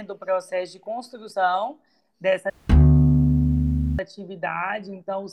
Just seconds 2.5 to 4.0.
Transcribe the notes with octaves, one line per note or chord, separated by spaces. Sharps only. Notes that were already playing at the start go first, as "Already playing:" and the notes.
D2 B3